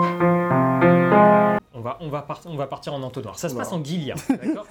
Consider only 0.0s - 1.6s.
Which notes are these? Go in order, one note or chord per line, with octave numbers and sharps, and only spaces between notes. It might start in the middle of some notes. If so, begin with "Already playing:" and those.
Already playing: F3 C6
F3
C3
F3
G#3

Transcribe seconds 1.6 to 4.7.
On va, on va, part- on va partir en entonnoir. Ça se passe en Gilead, d'accord?